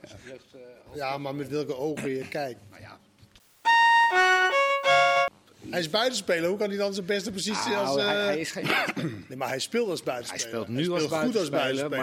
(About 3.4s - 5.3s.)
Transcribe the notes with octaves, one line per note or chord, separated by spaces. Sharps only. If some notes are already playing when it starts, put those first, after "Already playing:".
A#5
F#4 F#6
C#5
C#5 F5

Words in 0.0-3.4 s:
jeugd, eh, Ja, maar met welke ogen je kijkt. nou ja,